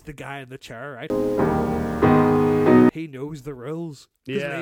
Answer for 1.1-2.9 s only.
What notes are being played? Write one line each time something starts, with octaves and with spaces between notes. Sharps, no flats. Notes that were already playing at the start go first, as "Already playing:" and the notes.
Already playing: B2 G#3 C4 D#4
E1 D#2 D#3 G3
G#2 D#3 G#3 B3
B2 F#3 B3 D#4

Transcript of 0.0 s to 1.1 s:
the guy in the chair, right?